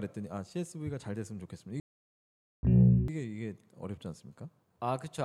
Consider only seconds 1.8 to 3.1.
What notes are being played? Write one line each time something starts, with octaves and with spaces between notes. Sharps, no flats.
C#2 B2 F#3